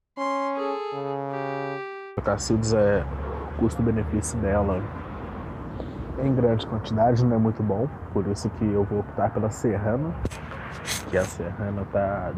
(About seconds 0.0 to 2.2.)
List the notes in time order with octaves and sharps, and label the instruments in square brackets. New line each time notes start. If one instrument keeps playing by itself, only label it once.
[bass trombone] C#4 [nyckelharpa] C6
[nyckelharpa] G#4 A4
[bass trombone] C#3
[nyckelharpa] G4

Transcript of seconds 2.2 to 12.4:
a Cacildes é custo-benefício dela em grande quantidade não é muito bom, por isso que eu vou optar pela Serrana, que a Serrana tá